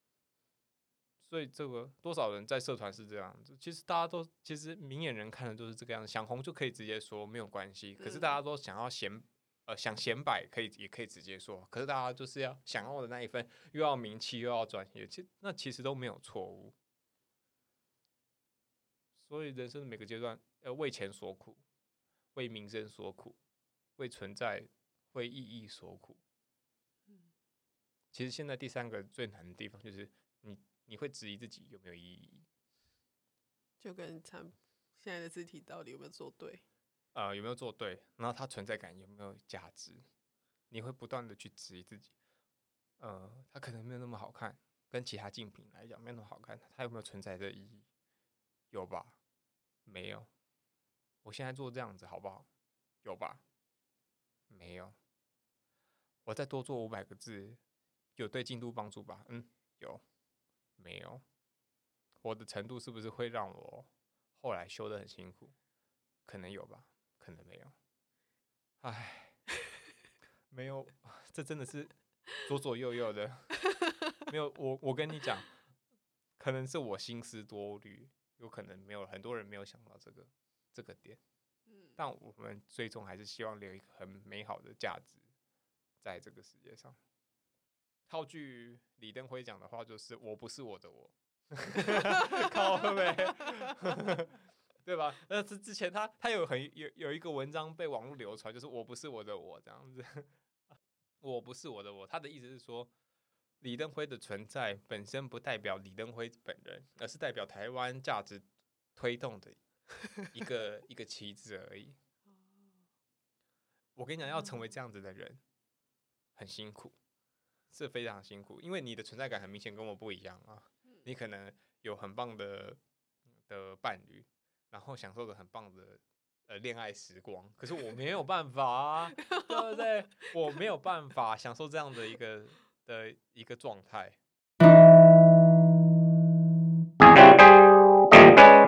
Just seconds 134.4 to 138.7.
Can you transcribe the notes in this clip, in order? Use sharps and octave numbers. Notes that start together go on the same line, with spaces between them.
E3 D#4
G#1 E2 G#4
C#3 G3 C4 E4 F#4
G3 G#4 C5
A1 D#2 F3 G3 A3 D#5
G#3 C#4 B4 C#5 D5